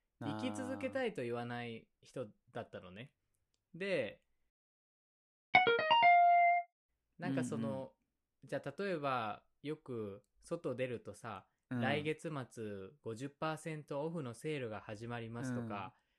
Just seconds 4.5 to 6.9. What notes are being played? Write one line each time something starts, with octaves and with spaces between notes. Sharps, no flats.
F#5
A#4
D#5
A#5
F5